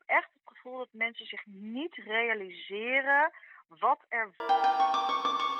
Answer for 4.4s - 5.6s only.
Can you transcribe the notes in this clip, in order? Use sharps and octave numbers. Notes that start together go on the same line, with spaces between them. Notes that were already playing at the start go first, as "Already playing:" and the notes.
Already playing: E4 A#4 D5
G5
G5
C#6
D6
C#6
D6
C#6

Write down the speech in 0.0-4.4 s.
echt het gevoel dat mensen zich niet realiseren wat er